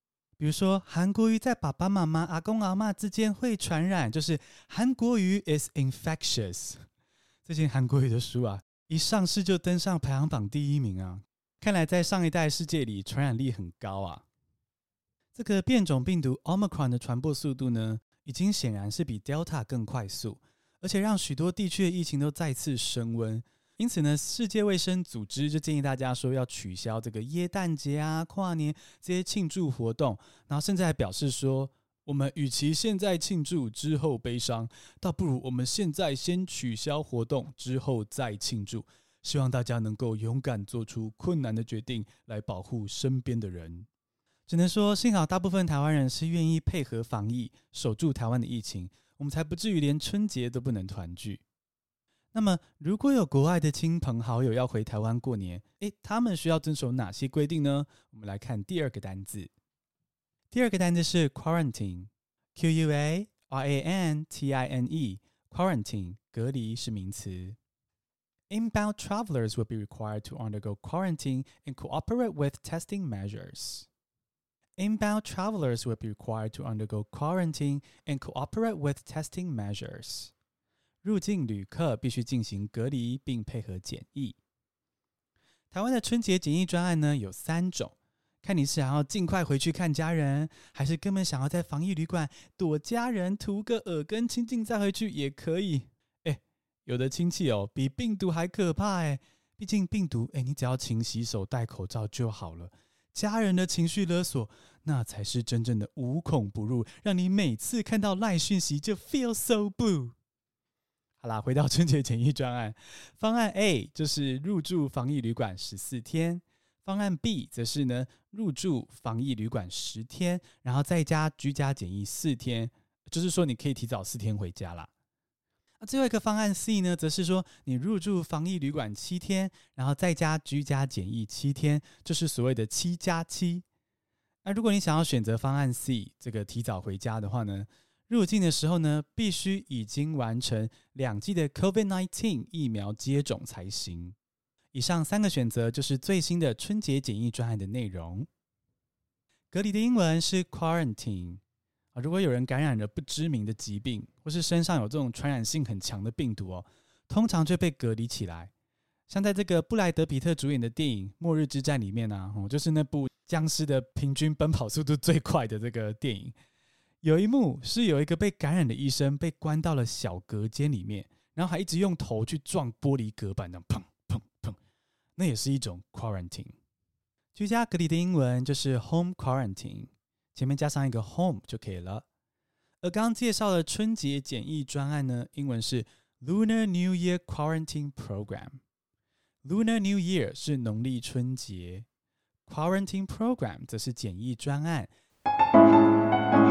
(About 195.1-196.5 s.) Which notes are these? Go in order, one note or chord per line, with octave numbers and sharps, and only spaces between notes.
G#5
A5
A2 G#3 C#4 E4 B5
A5
F#5
A2 G#3 C#4 G#5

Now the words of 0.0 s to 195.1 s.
比如说韩国瑜在爸爸妈妈、阿公阿嬷之间会传染，就是韩国瑜 is infectious。最近韩国瑜的书啊。一上市就登上排行榜第一名啊！看来在上一代世界里传染力很高啊。这个变种病毒 Omicron 的传播速度呢，已经显然是比 Delta 更快速，而且让许多地区的疫情都再次升温。因此呢，世界卫生组织就建议大家说要取消这个耶诞节啊、跨年这些庆祝活动，然后甚至还表示说。我们与其现在庆祝之后悲伤，倒不如我们现在先取消活动，之后再庆祝。希望大家能够勇敢做出困难的决定，来保护身边的人。只能说，幸好大部分台湾人是愿意配合防疫，守住台湾的疫情，我们才不至于连春节都不能团聚。那么，如果有国外的亲朋好友要回台湾过年，诶，他们需要遵守哪些规定呢？我们来看第二个单字。第二个单词是 quarantine，Q U A R A N T I N E，quarantine 隔离是名词。Inbound travelers will be required to undergo quarantine and cooperate with testing measures. Inbound travelers will be required to undergo quarantine and cooperate with testing measures. 入境旅客必须进行隔离并配合检疫。台湾的春节检疫专案呢，有三种。看你是想要尽快回去看家人，还是根本想要在防疫旅馆躲家人，图个耳根清净再回去也可以。哎，有的亲戚哦，比病毒还可怕哎，毕竟病毒，哎，你只要勤洗手、戴口罩就好了。家人的情绪勒索，那才是真正的无孔不入，让你每次看到赖讯息就 feel so blue。好啦，回到春节检疫专案，方案 A 就是入住防疫旅馆十四天，方案 B 则是呢入住防疫旅馆十天，然后在家居家检疫四天，就是说你可以提早四天回家啦。那最后一个方案 C 呢，则是说你入住防疫旅馆七天，然后在家居家检疫七天，就是所谓的七加七。那如果你想要选择方案 C 这个提早回家的话呢，入境的时候呢，必须已经完成两剂的 COVID-19 疫苗接种才行。以上三个选择就是最新的春节检疫专案的内容。隔离的英文是 quarantine 啊。如果有人感染了不知名的疾病，或是身上有这种传染性很强的病毒哦，通常就被隔离起来。像在这个布莱德彼特主演的电影《末日之战》里面呢，哦，就是那部僵尸的平均奔跑速度最快的这个电影，有一幕是有一个被感染的医生被关到了小隔间里面，然后还一直用头去撞玻璃隔板，那砰，那也是一种 quarantine。居家隔离的英文就是 home quarantine。前面加上一个 home 就可以了。而刚介绍的春节检疫专案呢，英文是 Lunar New Year Quarantine Program。Lunar New Year 是农历春节，Quarantine Program 则是检疫专案，